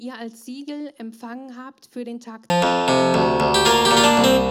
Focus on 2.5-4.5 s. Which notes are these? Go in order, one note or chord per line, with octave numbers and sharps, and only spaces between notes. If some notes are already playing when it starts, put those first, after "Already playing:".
Already playing: F3 F4
F2
C3
D2
D2
G4
A#3 F4
G4
A#2
F4
D4
C2
C4